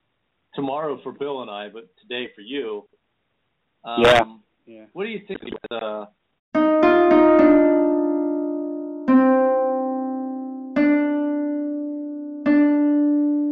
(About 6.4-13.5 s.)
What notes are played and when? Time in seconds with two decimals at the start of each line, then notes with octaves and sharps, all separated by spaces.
6.55 D#4
6.83 F4
7.11 D#4
7.39 D4
9.08 C4
10.76 D4
12.46 D4